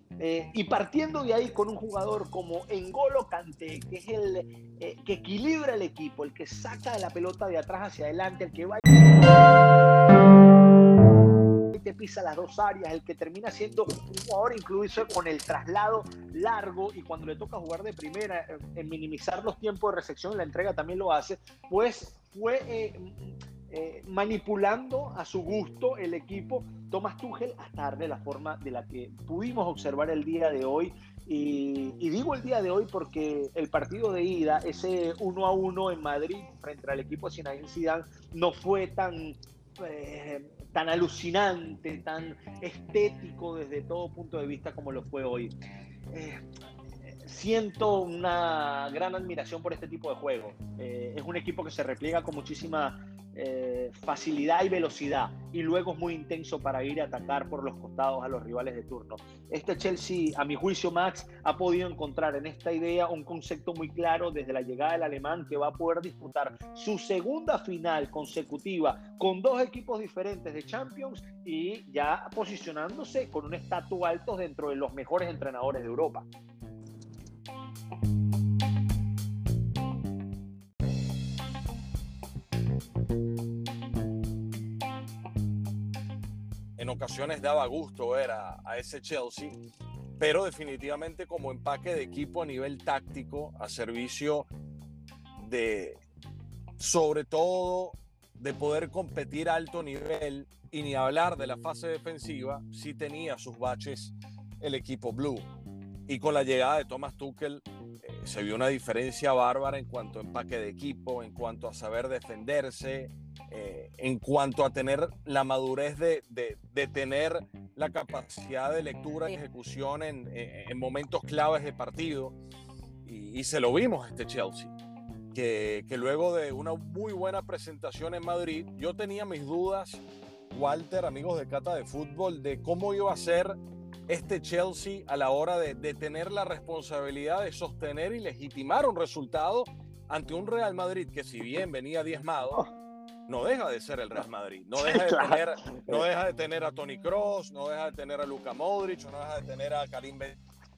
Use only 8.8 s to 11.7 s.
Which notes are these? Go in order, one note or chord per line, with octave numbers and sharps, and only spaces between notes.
D#3 F#3 C#4 B6
D3 C5 F5
G3
A2